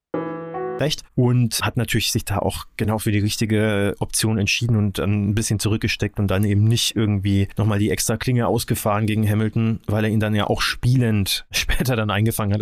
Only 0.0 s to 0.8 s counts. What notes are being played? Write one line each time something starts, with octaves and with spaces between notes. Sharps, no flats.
E3
F#4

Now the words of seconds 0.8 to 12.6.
recht. Und hat natürlich sich da auch genau für die richtige Option entschieden und dann ein bisschen zurückgesteckt und dann eben nicht irgendwie nochmal die extra Klinge ausgefahren gegen Hamilton, weil er ihn dann ja auch spielend später dann eingefangen hat.